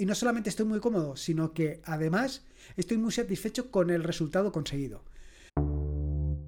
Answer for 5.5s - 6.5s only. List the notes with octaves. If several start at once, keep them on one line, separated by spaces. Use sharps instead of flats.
D2